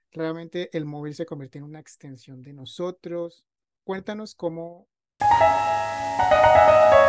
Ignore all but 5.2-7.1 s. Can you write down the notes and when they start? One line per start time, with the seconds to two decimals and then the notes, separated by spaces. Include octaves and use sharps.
5.21 G#5
5.31 A#5
5.41 E5 G#5
6.19 F#5 A#5
6.31 D#5 F#5
6.44 F#5 A#5
6.55 E5 G#5
6.68 D#5 F#5
6.92 C#5 E5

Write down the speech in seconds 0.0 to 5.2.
Claramente el móvil se convierte en una extensión de nosotros. Cuéntanos cómo